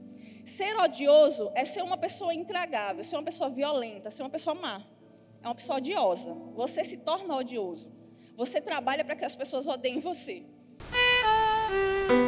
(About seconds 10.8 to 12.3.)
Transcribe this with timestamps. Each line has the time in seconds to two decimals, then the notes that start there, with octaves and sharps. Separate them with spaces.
10.94 B4
11.24 A4
11.71 G4
12.09 B3